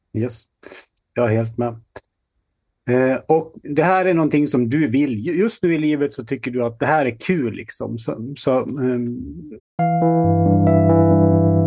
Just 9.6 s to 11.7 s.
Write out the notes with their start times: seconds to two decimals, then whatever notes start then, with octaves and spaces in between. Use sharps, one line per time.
9.79 E3 F5
10.02 E3
10.24 G2
10.46 G2
10.67 E3 E5
10.89 E3
11.11 G2
11.32 G2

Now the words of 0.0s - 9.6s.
Yes. Jag är helt med. Eh, och Det här är någonting som du vill. Just nu i livet så tycker du att det här är kul. Liksom. Så, så eh,